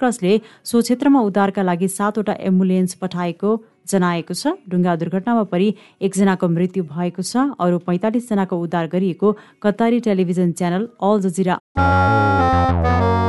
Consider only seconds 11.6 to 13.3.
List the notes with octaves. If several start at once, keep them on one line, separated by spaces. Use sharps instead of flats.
F2 C#4
F#2
A2
G#2
G2
F2 C4
F2
F2
E2 B3
F2
F#2 A#3